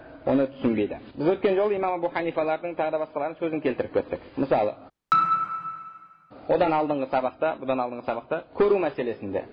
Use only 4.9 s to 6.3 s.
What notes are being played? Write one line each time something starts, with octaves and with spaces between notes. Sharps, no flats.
E6